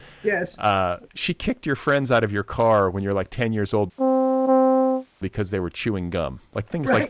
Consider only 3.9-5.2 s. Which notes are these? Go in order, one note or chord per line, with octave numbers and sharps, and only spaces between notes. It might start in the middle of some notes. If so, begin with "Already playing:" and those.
C4
C4